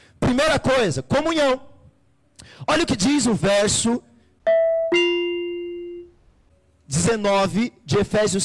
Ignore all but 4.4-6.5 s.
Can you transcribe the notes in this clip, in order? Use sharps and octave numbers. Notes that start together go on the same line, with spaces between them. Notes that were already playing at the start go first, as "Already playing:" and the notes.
E5
F4 C7 F7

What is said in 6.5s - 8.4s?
19 de Efésios